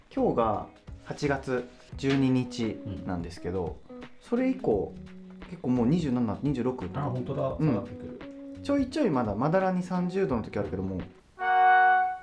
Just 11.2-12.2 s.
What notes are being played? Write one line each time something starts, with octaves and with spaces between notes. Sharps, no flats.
A#3 F#4 F#5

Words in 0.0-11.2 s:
今日が 8月12日なんですけど、それ以降 結構もう2726とかあ本当だ。うん。下がってくる、ちょいちょいまだまだらに30度の時あるけどもう